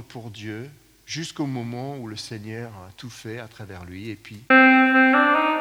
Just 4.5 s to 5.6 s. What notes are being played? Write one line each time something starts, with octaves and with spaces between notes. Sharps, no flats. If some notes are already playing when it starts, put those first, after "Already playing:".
Already playing: C4
C4
D4
D#4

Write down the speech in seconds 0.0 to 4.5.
pour Dieu jusqu'au moment où le Seigneur a tout fait à travers lui, et puis